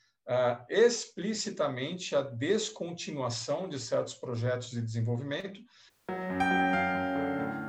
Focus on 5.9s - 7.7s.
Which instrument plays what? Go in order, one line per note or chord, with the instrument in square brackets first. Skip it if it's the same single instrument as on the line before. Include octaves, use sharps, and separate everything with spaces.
[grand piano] F#3
F#2
G5
F#3
F#2 F5
F#2
D3
A2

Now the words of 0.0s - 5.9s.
uh, explicitamente a descontinuação de certos projetos de desenvolvimento